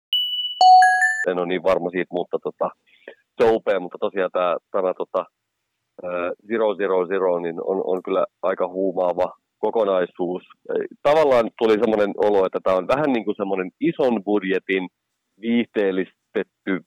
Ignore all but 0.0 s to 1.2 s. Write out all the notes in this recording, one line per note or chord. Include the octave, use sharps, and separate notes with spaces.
F#7
F#5
G#6
A6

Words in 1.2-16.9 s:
en ole niin varma siitä, mutta tota, se on upea, mutta tosiaan tämä, tämä tota, Zero Zero Zero niin on, on kyllä aika huumaava kokonaisuus. Tavallaan tuli semmoinen olo, että tämä on vähän niin kuin semmoinen ison budjetin viihteellistetty